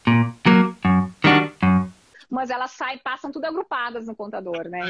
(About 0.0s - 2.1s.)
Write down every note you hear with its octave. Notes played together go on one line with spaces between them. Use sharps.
A#2
F#3 A#3
F#2
D#3 G3 D4 F#4
F#2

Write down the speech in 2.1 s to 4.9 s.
mas elas saem, passam tudo agrupadas no contador, né?